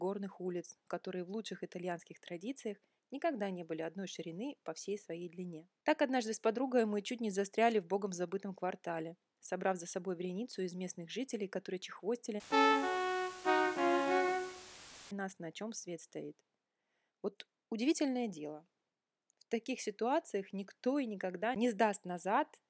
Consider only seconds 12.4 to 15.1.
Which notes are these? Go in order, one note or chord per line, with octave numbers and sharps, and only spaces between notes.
C#4 A4
F#4
D#4 F#4
C#4 F4
F#4